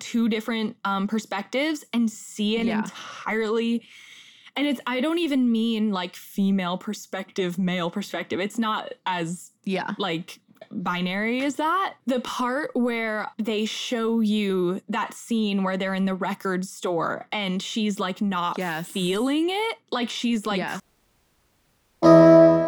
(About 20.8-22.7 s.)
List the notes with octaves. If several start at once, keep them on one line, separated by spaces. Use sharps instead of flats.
E2 E4 D#5 D#6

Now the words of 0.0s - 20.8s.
two different um, perspectives and see an Yeah. entirely. And it's I don't even mean like female perspective, male perspective. It's not as Yeah. like binary as that. The part where they show you that scene where they're in the record store and she's like not Yes. feeling it. Like she's like Yes.